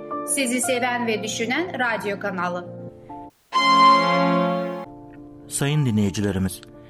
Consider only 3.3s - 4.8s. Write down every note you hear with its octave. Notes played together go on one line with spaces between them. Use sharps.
F3 A3 C#4 F4 C6